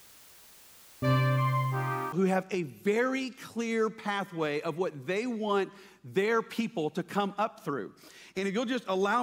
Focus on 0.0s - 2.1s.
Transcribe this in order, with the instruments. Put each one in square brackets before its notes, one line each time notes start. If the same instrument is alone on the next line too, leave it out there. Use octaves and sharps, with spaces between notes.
[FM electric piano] C3 [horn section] D4 C5 D5
[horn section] C6
F3 D#4 G4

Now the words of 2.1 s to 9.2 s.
who have a very clear pathway of what they want their people to come up through. And if you'll just allow